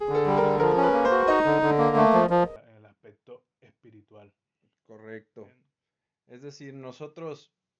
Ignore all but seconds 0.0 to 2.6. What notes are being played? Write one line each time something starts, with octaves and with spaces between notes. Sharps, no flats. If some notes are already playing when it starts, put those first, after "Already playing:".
Already playing: G#4
D3
A4
G3
A#4
D3
F3 A#4
C#4
B4
A#3
C5
F#4
D#4 D#5
D3
D3
A#3
A3
F3
F3